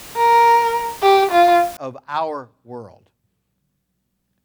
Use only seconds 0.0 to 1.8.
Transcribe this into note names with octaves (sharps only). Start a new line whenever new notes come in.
A#4
G4
F4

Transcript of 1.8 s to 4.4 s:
of our world.